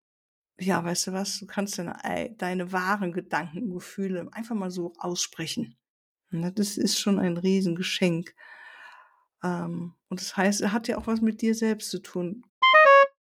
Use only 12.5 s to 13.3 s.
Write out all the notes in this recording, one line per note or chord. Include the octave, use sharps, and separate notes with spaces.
C6
D#5
C#5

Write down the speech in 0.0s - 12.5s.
ja, weißt du was, du kannst deine, deine wahren Gedanken, Gefühle einfach mal so aussprechen. Das ist schon ein Riesengeschenk. Ähm, und das heißt, er hat ja auch was mit dir selbst zu tun.